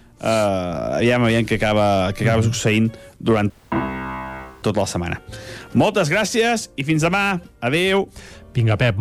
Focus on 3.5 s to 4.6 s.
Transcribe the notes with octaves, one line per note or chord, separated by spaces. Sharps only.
C2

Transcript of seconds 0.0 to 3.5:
eh, ja veiem què acaba, què acaba succeint durant